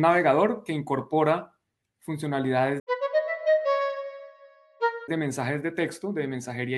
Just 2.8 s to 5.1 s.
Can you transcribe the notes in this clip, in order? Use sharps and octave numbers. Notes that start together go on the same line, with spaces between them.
B4
C#5
D#5
E5
D#5
C#5
A#4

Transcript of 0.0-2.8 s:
navegador que incorpora funcionalidades